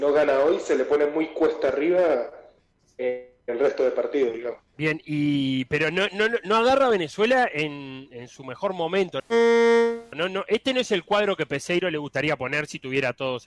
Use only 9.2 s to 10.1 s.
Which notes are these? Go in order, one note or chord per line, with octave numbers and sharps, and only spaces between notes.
A#3